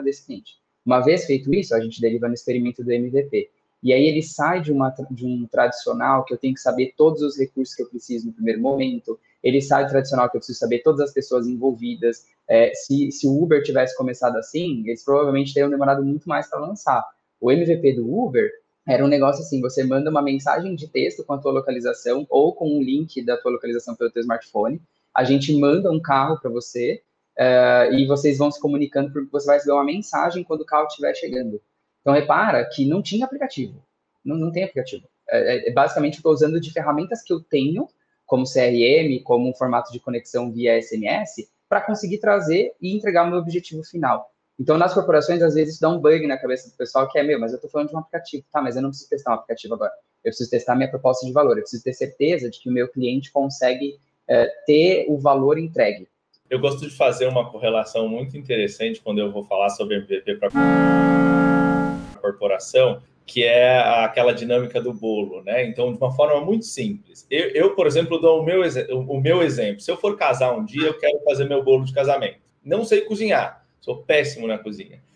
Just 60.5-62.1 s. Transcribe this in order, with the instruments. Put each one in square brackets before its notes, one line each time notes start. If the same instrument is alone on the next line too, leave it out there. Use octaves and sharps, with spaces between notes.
[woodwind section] D3 F3 G3 A#3 C#4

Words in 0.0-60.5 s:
desse cliente. Uma vez feito isso, a gente deriva no experimento do MVP. E aí ele sai de, uma, de um tradicional que eu tenho que saber todos os recursos que eu preciso no primeiro momento, ele sai do tradicional que eu preciso saber todas as pessoas envolvidas. É, se, se o Uber tivesse começado assim, eles provavelmente teriam demorado muito mais para lançar. O MVP do Uber era um negócio assim, você manda uma mensagem de texto com a tua localização ou com um link da tua localização pelo teu smartphone, a gente manda um carro para você, uh, e vocês vão se comunicando porque você vai receber uma mensagem quando o carro estiver chegando. Então, repara que não tinha aplicativo. Não, não tem aplicativo. É, é, é basicamente, estou usando de ferramentas que eu tenho como CRM, como um formato de conexão via SMS, para conseguir trazer e entregar o meu objetivo final. Então, nas corporações, às vezes, isso dá um bug na cabeça do pessoal que é, meu, mas eu estou falando de um aplicativo, tá, mas eu não preciso testar um aplicativo agora. Eu preciso testar minha proposta de valor, eu preciso ter certeza de que o meu cliente consegue é, ter o valor entregue. Eu gosto de fazer uma correlação muito interessante quando eu vou falar sobre MVP para